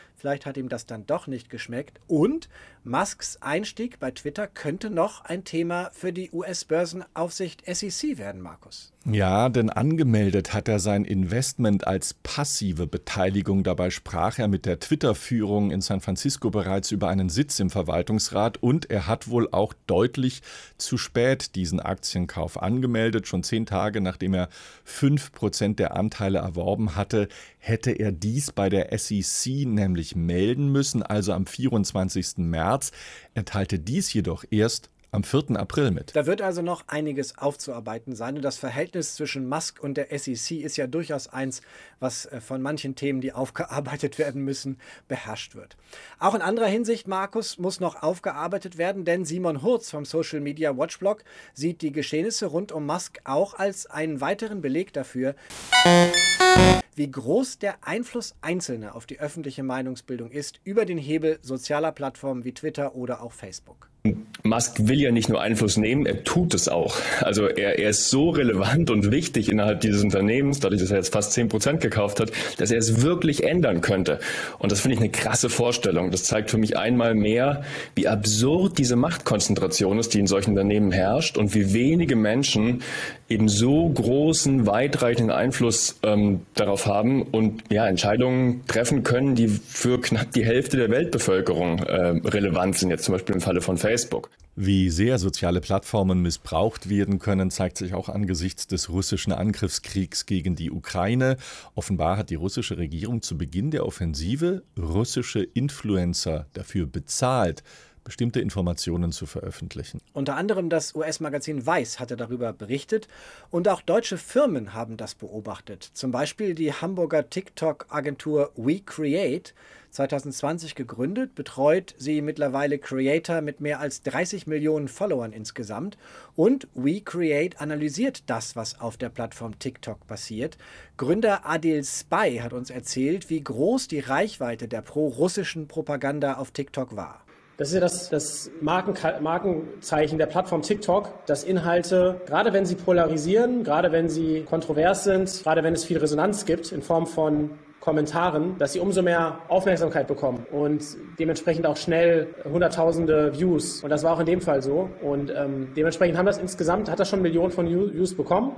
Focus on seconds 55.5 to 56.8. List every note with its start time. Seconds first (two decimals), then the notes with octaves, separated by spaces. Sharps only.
55.73 F#5 B5
55.85 F3
56.14 A6 C#7
56.40 F#4
56.56 G#1 F#3